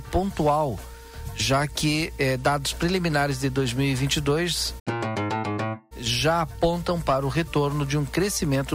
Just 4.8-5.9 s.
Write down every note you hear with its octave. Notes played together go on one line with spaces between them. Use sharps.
A#2
A2
G#2
A2
G#2
A2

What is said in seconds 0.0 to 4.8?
pontual, já que eh, dados preliminares de 2022